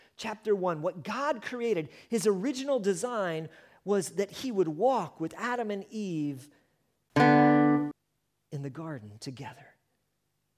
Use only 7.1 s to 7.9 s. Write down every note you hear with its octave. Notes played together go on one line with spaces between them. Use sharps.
D3 B3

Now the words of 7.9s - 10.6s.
in the garden together.